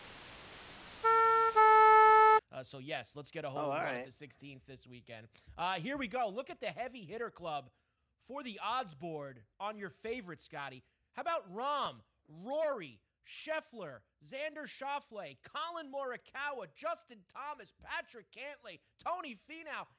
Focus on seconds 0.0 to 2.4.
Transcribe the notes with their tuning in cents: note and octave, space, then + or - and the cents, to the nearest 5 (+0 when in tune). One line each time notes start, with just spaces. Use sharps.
A4 +45
A4 -20